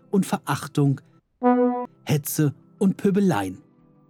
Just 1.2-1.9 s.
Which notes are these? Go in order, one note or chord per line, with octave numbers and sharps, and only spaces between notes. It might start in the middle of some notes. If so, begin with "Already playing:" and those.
B3